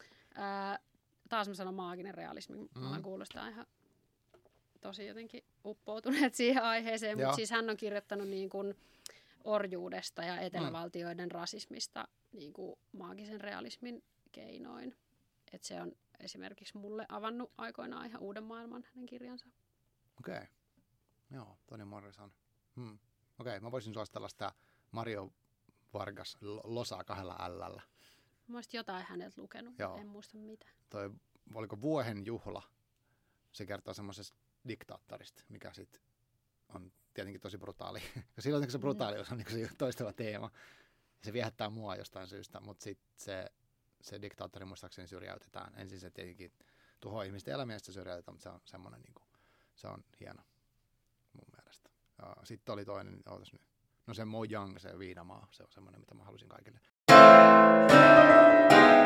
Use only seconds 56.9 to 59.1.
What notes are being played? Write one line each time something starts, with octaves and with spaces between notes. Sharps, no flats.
E3 A3 C4 F4 C#5
D3 G3 C4 D#4 D5
E5
D#5
E5
E5
G#3 B3 D#4 G4 F5
E5